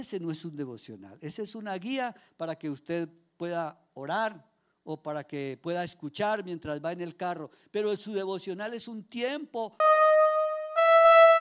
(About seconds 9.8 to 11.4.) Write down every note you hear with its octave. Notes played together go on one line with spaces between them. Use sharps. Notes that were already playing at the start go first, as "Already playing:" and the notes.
Already playing: D#5
E5
E5